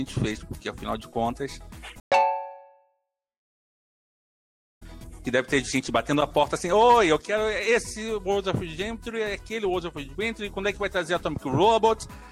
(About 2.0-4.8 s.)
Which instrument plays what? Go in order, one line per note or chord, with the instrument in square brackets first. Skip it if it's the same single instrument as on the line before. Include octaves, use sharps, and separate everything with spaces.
[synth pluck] C#5 F#5 G5 A5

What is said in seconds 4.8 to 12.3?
que deve ter gente batendo a porta assim: Oi, eu quero esse World of Adventure, aquele World of Adventure, quando é que vai trazer Atomic Robot?